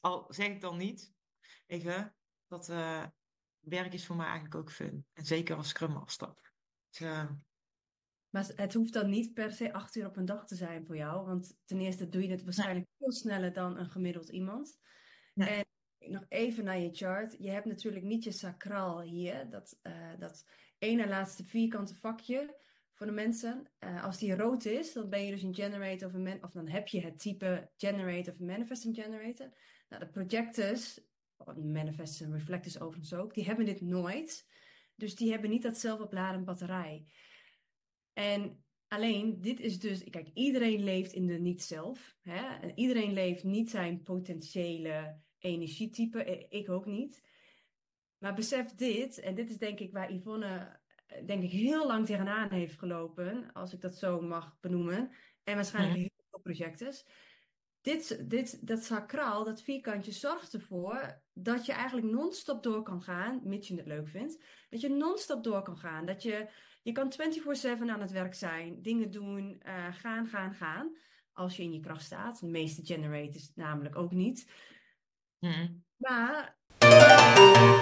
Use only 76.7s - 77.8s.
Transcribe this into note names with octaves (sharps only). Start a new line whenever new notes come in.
A#2 D5
D#5
D4 F5
G5
A#2 A5
G3 A#5
A#2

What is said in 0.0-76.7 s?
Al zeg ik dan niet, even, dat werk is voor mij eigenlijk ook fun. En zeker als Scrum Master. Dus, maar het hoeft dan niet per se acht uur op een dag te zijn voor jou. Want ten eerste doe je het waarschijnlijk nee. veel sneller dan een gemiddeld iemand. Nee. En nog even naar je chart. Je hebt natuurlijk niet je sacraal hier. Dat, uh, dat ene laatste vierkante vakje voor de mensen. Uh, als die rood is, dan ben je dus een generator of een man of dan heb je het type generator of manifesting generator. Nou, de projectors, manifestors en reflectors overigens ook, die hebben dit nooit. Dus die hebben niet dat zelfopladen batterij. En alleen, dit is dus, kijk, iedereen leeft in de niet-zelf. Hè? En iedereen leeft niet zijn potentiële energietype. Ik ook niet. Maar besef dit, en dit is denk ik waar Yvonne denk ik heel lang tegenaan heeft gelopen, als ik dat zo mag benoemen. En waarschijnlijk Mhm. heel veel projecten. Dit, dit, dat sacraal, dat vierkantje, zorgt ervoor dat je eigenlijk non-stop door kan gaan, mits je het leuk vindt. Dat je non-stop door kan gaan. Dat je, je kan 24-7 aan het werk zijn, dingen doen, eh, gaan, gaan, gaan. Als je in je kracht staat. De meeste generators namelijk ook niet. Mhm. Maar